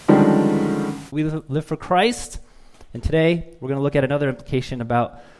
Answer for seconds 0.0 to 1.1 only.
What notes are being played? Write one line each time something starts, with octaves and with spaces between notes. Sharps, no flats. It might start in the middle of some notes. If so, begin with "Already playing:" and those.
D3 D#3 F3 G3 G#3 C#4